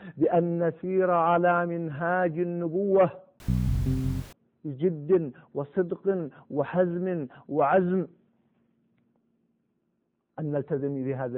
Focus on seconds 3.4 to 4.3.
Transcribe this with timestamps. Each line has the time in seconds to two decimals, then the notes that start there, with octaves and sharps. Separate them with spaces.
3.48 B1
3.67 F#1
3.86 C3
4.04 F#1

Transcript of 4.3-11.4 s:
بجد وصدق وحزم وعزم. أن نلتزم بهذا